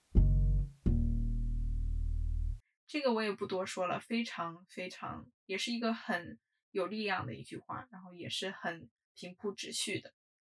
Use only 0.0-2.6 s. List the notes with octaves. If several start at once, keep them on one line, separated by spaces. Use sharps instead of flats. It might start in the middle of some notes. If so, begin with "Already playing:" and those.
F#1 D#3
D#1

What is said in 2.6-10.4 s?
这个我也不多说了，非常非常，也是一个很有力量的一句话，然后也是很平铺直叙的。